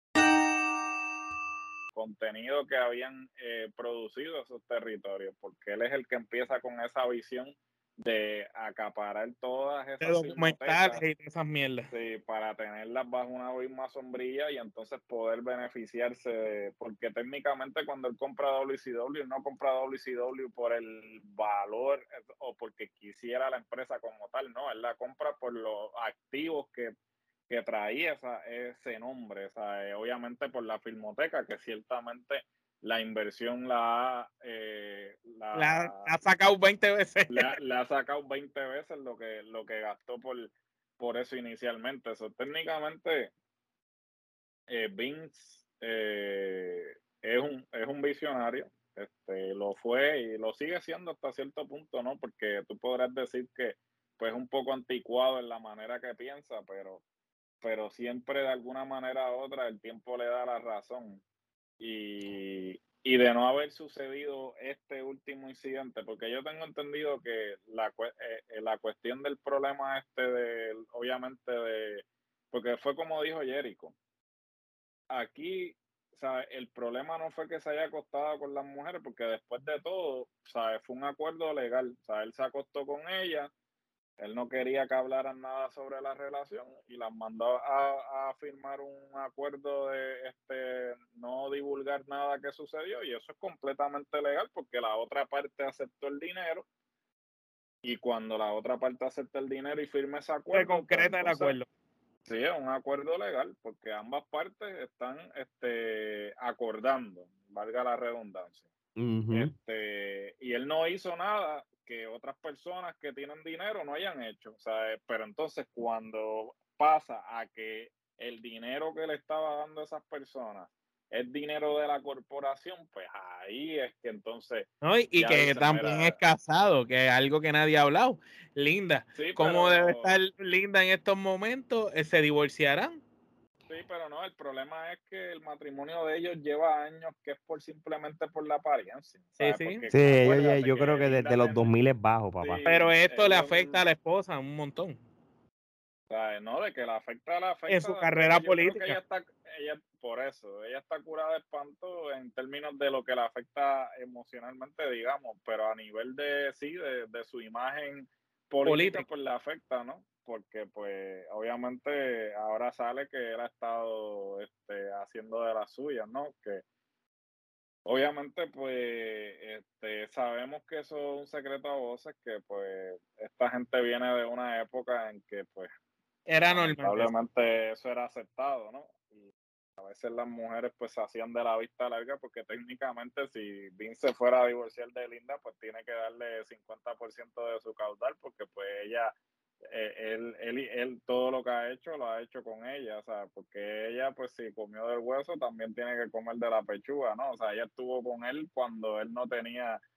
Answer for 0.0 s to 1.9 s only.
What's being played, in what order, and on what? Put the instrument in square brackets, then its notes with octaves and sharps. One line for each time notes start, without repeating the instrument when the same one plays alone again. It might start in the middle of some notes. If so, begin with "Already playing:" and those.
[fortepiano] D#4 [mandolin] F#5 G5 A#5 [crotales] D6 E7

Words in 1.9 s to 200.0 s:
contenido que habían eh, producido esos territorios, porque él es el que empieza con esa visión de acaparar todas esas documentales y esas mierdas. Sí, para tenerlas bajo una misma sombrilla y entonces poder beneficiarse, porque técnicamente cuando él compra WCW, no compra WCW por el valor eh, o porque quisiera la empresa como tal, no, él la compra por los activos que que traía ese nombre, obviamente por la filmoteca, que ciertamente la inversión la, ha eh, ha sacado 20 veces. Le, ha sacado 20 veces lo que, lo que gastó por, por eso inicialmente. Eso técnicamente, eh, Vince eh, es, un, es un visionario. Este, lo fue y lo sigue siendo hasta cierto punto, ¿no? Porque tú podrás decir que pues un poco anticuado en la manera que piensa, pero, pero siempre de alguna manera u otra el tiempo le da la razón. Y, y de no haber sucedido este último incidente, porque yo tengo entendido que la, eh, eh, la cuestión del problema este, de, obviamente, de, porque fue como dijo Jericho, aquí sea, el problema no fue que se haya acostado con las mujeres, porque después de todo, sea, fue un acuerdo legal. Sea, él se acostó con ella, él no quería que hablaran nada sobre la relación y las mandó a, firmar un acuerdo de este no divulgar nada que sucedió y eso es completamente legal porque la otra parte aceptó el dinero y cuando la otra parte acepta el dinero y firma ese acuerdo se concreta el acuerdo. Sí es un acuerdo legal porque ambas partes están este acordando valga la redundancia. Este, y él no hizo nada que otras personas que tienen dinero no hayan hecho. O sea, pero entonces cuando pasa a que el dinero que le estaba dando a esas personas es dinero de la corporación, pues ahí es que entonces... y que también es casado, que es algo que nadie ha hablado. Linda, ¿cómo debe estar Linda en estos momentos? ¿Se divorciarán? Sí, pero no, el problema es que el matrimonio de ellos lleva años que es por simplemente por la apariencia. Sí, sí. sí yo, creo que desde los 2000 es bajo, papá. pero esto le afecta a la esposa un montón. Sea, no, de que le afecta a la afecta, En su carrera política. Ella está, ella, por eso, ella está curada de espanto en términos de lo que le afecta emocionalmente, digamos, pero a nivel de, sí, de, de su imagen política, pues le afecta, ¿no? Porque pues obviamente ahora sale que él ha estado este, haciendo de las suyas, ¿no? Que obviamente pues este, sabemos que eso es un secreto a voces, que pues esta gente viene de una época en que pues era normal. Probablemente eso era aceptado, ¿no? Y a veces las mujeres pues se hacían de la vista larga porque técnicamente si Vince fuera a divorciar de Linda pues tiene que darle 50% de su caudal porque pues ella él, él, él, todo lo que ha hecho lo ha hecho con ella, o sea, porque ella pues si comió del hueso también tiene que comer de la pechuga, ¿no? O sea, ella estuvo con él cuando él no tenía